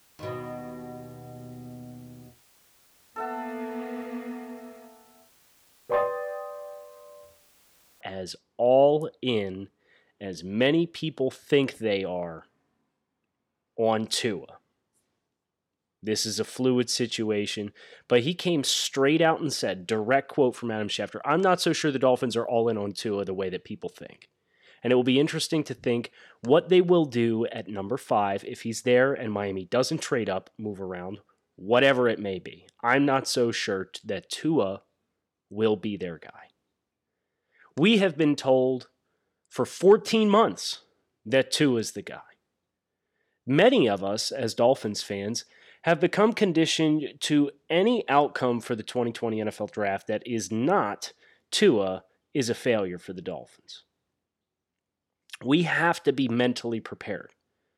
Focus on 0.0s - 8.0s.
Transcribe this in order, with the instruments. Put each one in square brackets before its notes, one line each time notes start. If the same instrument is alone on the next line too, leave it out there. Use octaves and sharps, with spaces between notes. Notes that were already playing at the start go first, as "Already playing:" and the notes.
[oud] D#2 B2
[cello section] A#3 B3 [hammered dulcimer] A4 E5 F#5
[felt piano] B4 D5 G5 C6 D#6 A6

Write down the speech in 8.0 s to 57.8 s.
as all in as many people think they are on Tua. This is a fluid situation, but he came straight out and said, direct quote from Adam Schefter, I'm not so sure the Dolphins are all in on Tua the way that people think. And it will be interesting to think what they will do at number five if he's there and Miami doesn't trade up, move around, whatever it may be. I'm not so sure that Tua will be their guy. We have been told for 14 months that Tua is the guy. Many of us, as Dolphins fans, have become conditioned to any outcome for the 2020 NFL draft that is not Tua is a failure for the Dolphins. We have to be mentally prepared